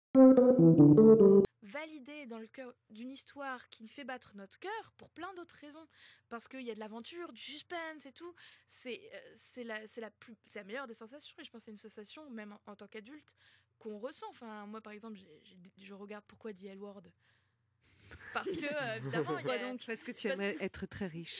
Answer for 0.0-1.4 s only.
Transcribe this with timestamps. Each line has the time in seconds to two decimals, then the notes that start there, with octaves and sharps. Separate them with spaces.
0.15 C4
0.37 B3
0.59 E3
0.78 D3
0.97 A3
1.20 G3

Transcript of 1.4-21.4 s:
validés dans le cœur d'une histoire qui fait battre notre cœur pour plein d'autres raisons. Parce qu'il y a de l'aventure, du suspense et tout. C'est euh, c'est la, c'est la, plus- c'est la meilleure des sensations. Et je pense que c'est une sensation, même en, en tant qu'adulte, qu'on ressent. Enfin, moi, par exemple, je regarde pourquoi dit L-Word. Parce que, euh, évidemment, il y Pourquoi a- donc? Parce que tu parce- aimerais être très riche.